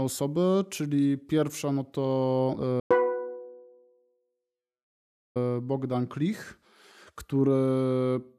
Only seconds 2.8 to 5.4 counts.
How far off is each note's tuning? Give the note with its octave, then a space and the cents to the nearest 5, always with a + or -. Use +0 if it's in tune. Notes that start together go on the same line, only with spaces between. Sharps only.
F#4 -25 B4 +0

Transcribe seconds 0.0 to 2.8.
osoby, czyli pierwsza no to